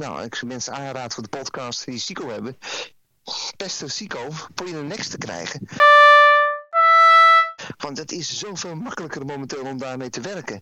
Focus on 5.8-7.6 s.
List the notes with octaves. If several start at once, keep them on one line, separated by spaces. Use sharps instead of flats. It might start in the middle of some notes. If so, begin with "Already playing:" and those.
Already playing: D5
E5